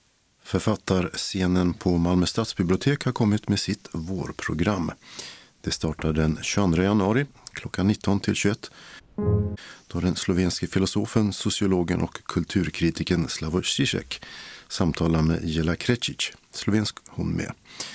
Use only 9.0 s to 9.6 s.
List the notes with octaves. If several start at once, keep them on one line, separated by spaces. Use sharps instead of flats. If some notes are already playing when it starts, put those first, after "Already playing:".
F2 G#2 G#3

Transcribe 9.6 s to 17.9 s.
då den slovenske filosofen, sociologen och kulturkritiken Slavoj Zizek samtalar med Jela Krecic, slovensk hon med,